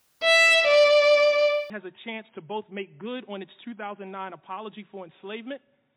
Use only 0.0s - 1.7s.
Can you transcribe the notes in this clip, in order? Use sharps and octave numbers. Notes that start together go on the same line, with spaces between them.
E5
D5